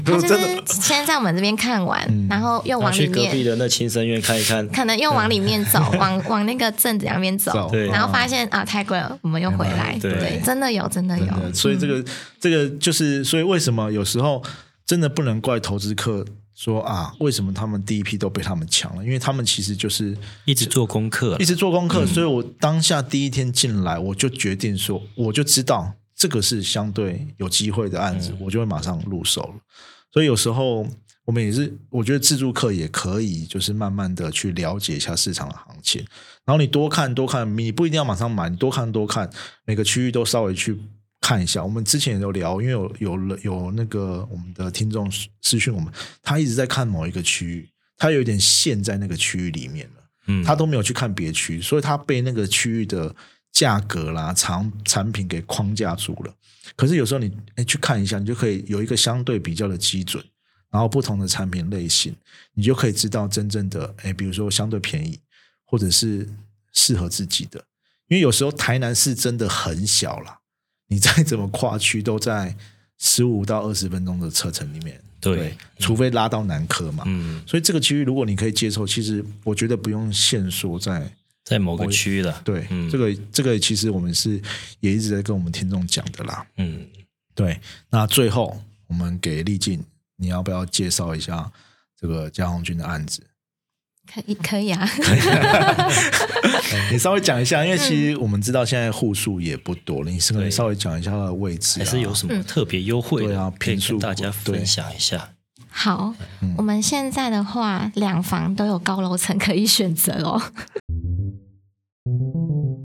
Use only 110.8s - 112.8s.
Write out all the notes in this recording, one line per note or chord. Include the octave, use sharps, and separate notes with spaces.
E2
F2
G2
B2
C3
E3
D3
C3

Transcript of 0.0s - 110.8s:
真的。是先在我们这边看完，嗯。然后又往里去隔壁面，的那亲生院看一看，可能又往里面走， 往往那个镇子那边走然后发现啊太贵了，我们又回来。对。对，真的有，真的有，。所以这个、这个就是，所以为什么有时候真的不能怪投资客说啊，为什么他们第一批都被他们抢了？因为他们其实就是一直做功课一，直做功课，所以我当下第一天进来，我就决定说，我就知道这个是相对有机会的案子，我就会马上入手了。所以有时候我们也是，我觉得自助客也可以，就是慢慢的去了解一下市场的行情，然后你多看多看，你不一定要马上买，你多看多看，每个区域都稍微去。看一下，我们之前也有聊，因为有有了有那个我们的听众私讯我们，他一直在看某一个区域，他有点陷在那个区域里面了。嗯，他都没有去看别区，所以他被那个区域的价格啦、产产品给框架住了。可是有时候你哎去看一下，你就可以有一个相对比较的基准，然后不同的产品类型，你就可以知道真正的哎，比如说相对便宜，或者是适合自己的。因为有时候台南市真的很小啦，你再怎么跨区都在十五到二十分钟的车程里面，对除非拉到南科嘛，嗯，所以这个区域如果你可以接受，其实我觉得不用限缩在在某个区域了，对、嗯这个这个，其实我们是也一直在跟我们听众讲的啦。嗯，对，那最后我们给丽静，你要不要介绍一下这个江红军的案子？可以可以啊，你稍微讲一下，因为其实我们知道现在户数也不多了，你是可以稍微讲一下它的位置、啊，还是有什么特别优惠啊可以平数跟大家分享一下。好，嗯。我们现在的话，两房都有高楼层可以选择哦。